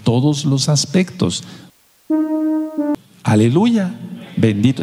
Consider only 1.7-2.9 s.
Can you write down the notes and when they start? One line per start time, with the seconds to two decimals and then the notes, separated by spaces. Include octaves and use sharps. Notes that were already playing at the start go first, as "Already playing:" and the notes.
2.10 D#4
2.78 D4